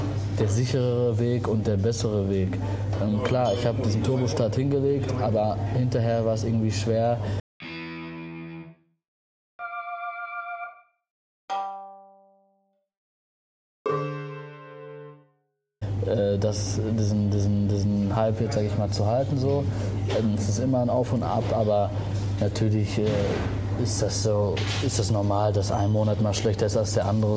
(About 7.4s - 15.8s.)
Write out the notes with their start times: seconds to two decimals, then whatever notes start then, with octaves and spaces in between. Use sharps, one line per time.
7.62 E2 E3
9.59 F5 D6
11.50 G3
13.86 D3 G#4 C5